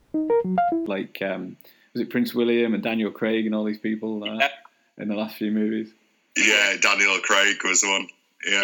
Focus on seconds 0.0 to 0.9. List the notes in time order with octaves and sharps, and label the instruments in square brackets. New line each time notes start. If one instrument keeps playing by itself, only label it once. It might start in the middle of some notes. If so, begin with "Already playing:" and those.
[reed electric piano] D#4
A#4
F#3
F5
E4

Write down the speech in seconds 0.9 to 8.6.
like um, was it Prince William and Daniel Craig and all these people uh, Yeah. in the last few movies. yeah, Daniel Craig was one. Yeah.